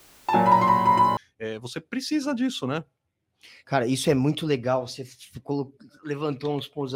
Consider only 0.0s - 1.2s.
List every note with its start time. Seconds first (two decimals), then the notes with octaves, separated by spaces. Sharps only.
0.29 A5
0.33 A#2 F#3 A#3 G#5
0.46 B5
0.52 A#5
0.61 C6
0.68 B5
0.86 B5
0.97 B5